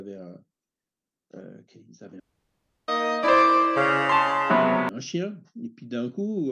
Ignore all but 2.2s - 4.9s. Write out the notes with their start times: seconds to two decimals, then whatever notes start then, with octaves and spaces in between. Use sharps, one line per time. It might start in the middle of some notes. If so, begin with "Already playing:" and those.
2.89 A#3 D#4 D#5
3.24 E4 C5 D5
3.77 C#3
4.09 A5 C6
4.50 C3 F#3 B3